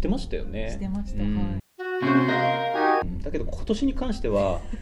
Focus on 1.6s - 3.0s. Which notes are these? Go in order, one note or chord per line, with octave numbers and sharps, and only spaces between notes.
F#4
C3 C#4 C5 C6 G6
A#4 D#5 F5
D#4 F#4 G4 G#5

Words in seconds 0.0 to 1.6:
してましたよね、してました。うん。は